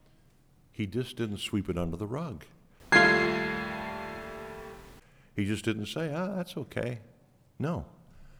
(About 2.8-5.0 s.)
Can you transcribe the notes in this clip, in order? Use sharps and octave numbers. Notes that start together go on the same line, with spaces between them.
D#2 G3 A3 F4 G#6 C7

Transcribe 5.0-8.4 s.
He just didn't say, ah, that's okay. No.